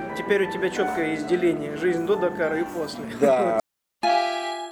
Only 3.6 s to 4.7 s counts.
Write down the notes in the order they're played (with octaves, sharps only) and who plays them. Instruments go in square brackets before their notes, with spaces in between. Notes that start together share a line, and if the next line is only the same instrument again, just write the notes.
[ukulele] F4 [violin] G4 E5 [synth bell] G#5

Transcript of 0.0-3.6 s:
теперь у тебя четкое разделение. Жизнь до Дакара и после. Да,